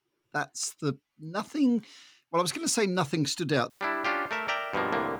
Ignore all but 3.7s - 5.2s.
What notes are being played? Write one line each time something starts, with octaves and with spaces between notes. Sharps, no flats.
G3 D4 E4
C#4 D4 F4 G4
A3 A#4 E5
A#4 D5 E5 G5 A#5
G2 B2 F3 A#3
C2 A2 D3 A#3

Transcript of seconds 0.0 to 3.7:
That's the nothing. Well, I was going to say nothing stood out.